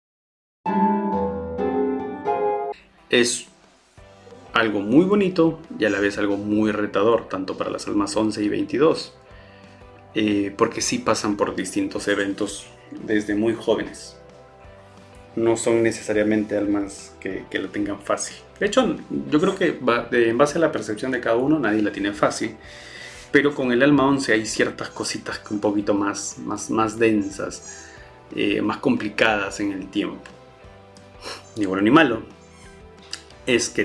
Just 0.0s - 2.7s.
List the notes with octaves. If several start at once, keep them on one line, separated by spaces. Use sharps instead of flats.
G3 G#3 D4 E4 E5 A5
E2
C4 D4 F#4 G#4 A4
D4
G#4 A#4 C5 F5 G#5